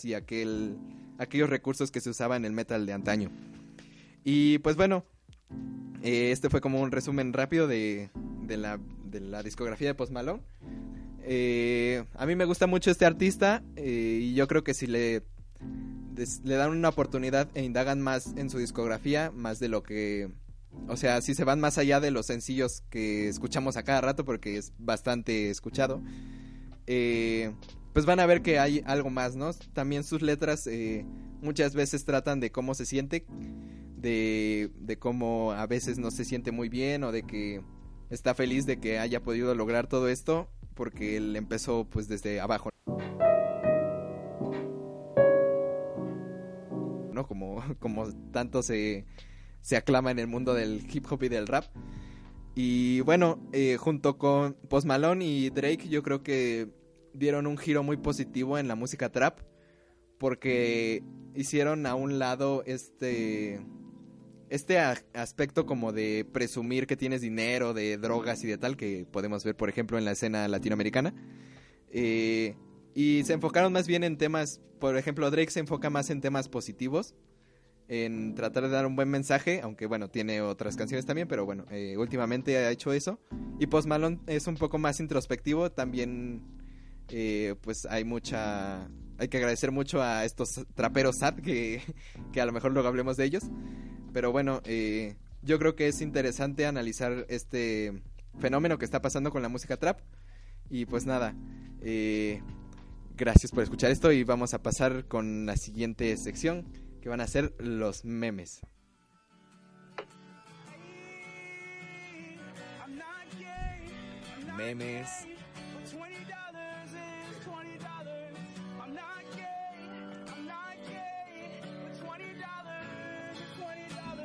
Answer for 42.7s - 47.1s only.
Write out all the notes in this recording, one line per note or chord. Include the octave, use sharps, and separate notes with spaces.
G2 D3 F#3
E5
D#5
G2 D3 F#3 D#5
D3 G3 C4 D#4
D3 G3 C4 D#4 C#5
C3 D#3 F#3
C3 D#3 F#3